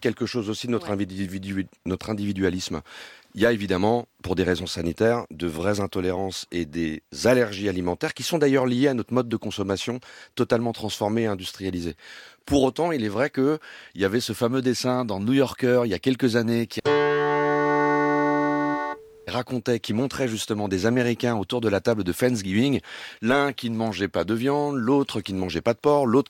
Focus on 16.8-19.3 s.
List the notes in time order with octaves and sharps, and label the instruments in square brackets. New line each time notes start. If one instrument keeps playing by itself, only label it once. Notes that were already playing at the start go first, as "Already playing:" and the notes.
[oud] D3 [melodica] D4 F#4